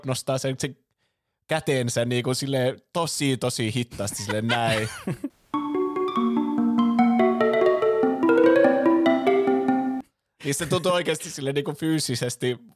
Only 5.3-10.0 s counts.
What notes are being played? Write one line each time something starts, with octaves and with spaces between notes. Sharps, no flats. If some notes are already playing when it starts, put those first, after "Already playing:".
D4 C#6
F#4
F#4
D6
A#3 C#6
D4
A#3
A#3 C6
A#3 F#5
F#4 E5
A4 D#5
E5
F#4 D#5
A4
C4
E4
A#4
B4
E4 C5
C#5
C4 D5
E4
C4 E5
G4 F5
C4
C4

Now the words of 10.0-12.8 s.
niin se tuntuu oikeasti sille niin kuin fyysisesti